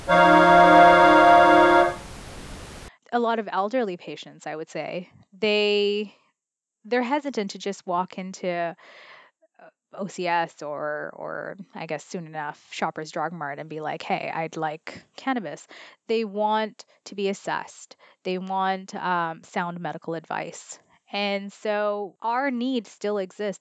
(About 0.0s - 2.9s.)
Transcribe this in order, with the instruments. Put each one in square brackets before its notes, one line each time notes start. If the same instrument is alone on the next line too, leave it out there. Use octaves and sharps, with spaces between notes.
[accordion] F3 D#4 C#5 F5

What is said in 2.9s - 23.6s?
a lot of elderly patients, I would say, they they're hesitant to just walk into uh, OCS or or I guess soon enough Shoppers Drug Mart and be like, "Hey, I'd like cannabis." They want to be assessed. They want um, sound medical advice. And so our need still exists.